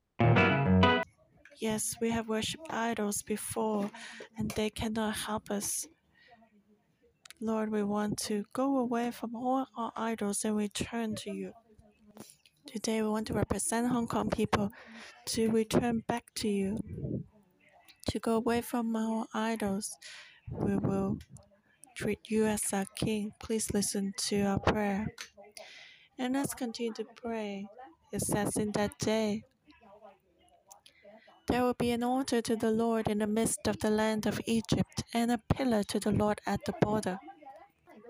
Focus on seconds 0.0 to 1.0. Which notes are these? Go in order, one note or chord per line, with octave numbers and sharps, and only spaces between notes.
D#2 A#2
G2 F#3 A#3 B3 C#4 E4
C#3
F#2
B3 G#4 B4 E5 B5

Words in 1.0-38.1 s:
yes, we have worshipped idols before and they cannot help us. Lord, we want to go away from all our idols and return to you. Today, we want to represent Hong Kong people to return back to you, to go away from our idols. We will treat you as our King. Please listen to our prayer. And let's continue to pray. It says in that day, there will be an altar to the Lord in the midst of the land of Egypt, and a pillar to the Lord at the border